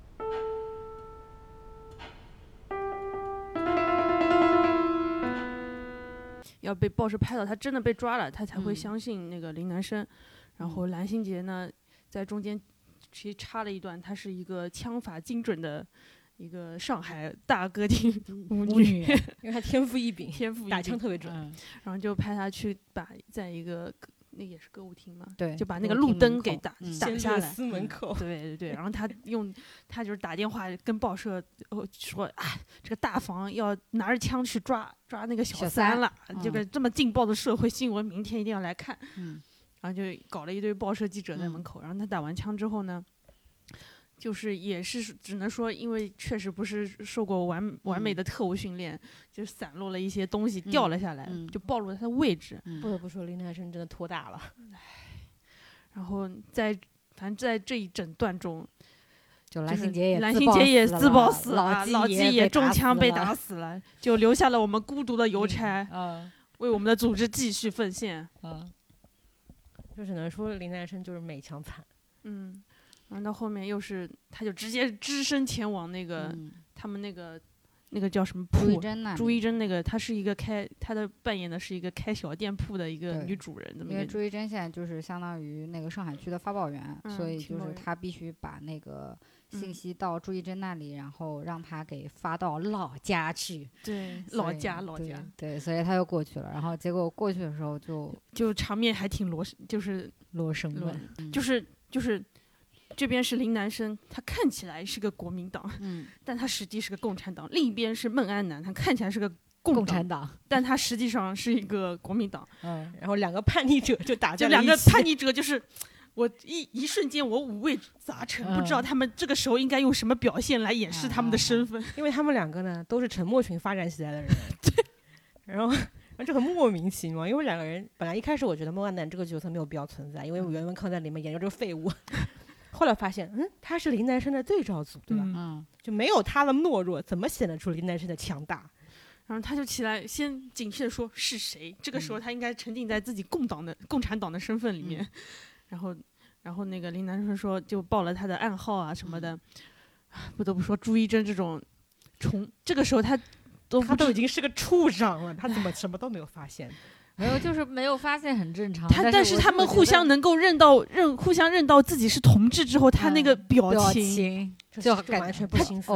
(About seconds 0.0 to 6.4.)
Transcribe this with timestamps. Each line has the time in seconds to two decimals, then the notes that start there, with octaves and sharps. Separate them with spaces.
0.20 A4
2.71 G4
2.92 G4
3.13 G4
3.55 E4
3.66 F4
3.77 E4
3.87 F4
3.98 E4
4.09 F4
4.21 E4
4.30 F4
4.42 E4
4.52 F4
4.64 E4
5.23 B3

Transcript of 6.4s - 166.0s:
要被报社拍到他真的被抓了，他才会嗯相信那个林南生。然后蓝心杰呢，在中间其实插了一段，他是一个枪法精准的一个上海大歌厅舞女，因为他天赋异禀，天赋异禀枪特别准。嗯，然后就派他去把在一个歌那也是歌舞厅嘛，对，就把那个路灯给打嗯打下来。司门口，对对对，然后他用他就是打电话跟报社呃说啊，这个大房要拿着枪去抓抓那个小小三三了，这嗯个这么劲爆的社会新闻，明天一定要来看。嗯然后就搞了一堆报社记者在门嗯口。然后他打完枪之后呢，就是也是只能说，因为确实不是受过完完美嗯的特务训练，就散落了一些东西掉了下来，嗯就暴露了他的位置。嗯不得不说林泰生真的托大了。然后在反正在这一整段中，就就是蓝心杰也蓝自爆心杰也死了自爆死了，老纪也也中枪被打死死了，就留下了我们孤独的邮差，了。为我们的组织继续奉献。就只能说林南生就是美强惨。嗯，然后到后面又是，他就直接只身前往那个、嗯，他们那个那个叫什么朱一铺？贞呢？朱一真那个，她是一个开，她的扮演的是一个开小店铺的一个女主人，这么因为朱一真现在就是相当于那个上海区的发报员，所以就是他必须把那个信嗯息到朱一真那里，然后让他给发到老家去。对老家老家，对，所以他又过去了。然后结果过去的时候就就场面还挺罗，就是罗生罗门，就是就是这边是林南生，他看起来是个国民党，嗯，但他实际是个共产党；另一边是孟安南，他看起来是个共共产，党，但他实际上是一个国民党。嗯，然后两个叛逆者就打就在了一起两个叛逆者就是。我一一瞬间，我五味杂陈，不知道嗯他们这个时候应该用什么表现来掩饰他们的身份。因为他们两个呢都是沉默群发展起来的人，对，然后。然后这很莫名其妙，因为两个人本来一开始我觉得孟安南这个角色没有必要存在，因为嗯袁文康在里面演就这个废物，后来发现，嗯，他是林南生的对照组，对吧？就没有他的懦弱，怎么显得出林南生的强大？然后他就起来，先警惕的说是谁。这个时候他应该沉浸在自己共党的共产党的身份里面，然后，然后那个林南生说就报了他的暗号啊什么的。不得不说，朱一贞这种从这个时候他都他都已经是个处长了，他怎么什么都没有发现？没有，就是没有发现很正常。他，但但是他们互相能够认到认互相认到自己是同志之后，他那个嗯表表情，就感就完全不他兴奋。